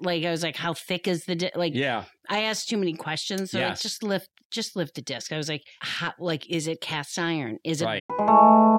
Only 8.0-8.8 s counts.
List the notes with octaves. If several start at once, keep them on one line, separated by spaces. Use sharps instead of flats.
B4
G#3
A3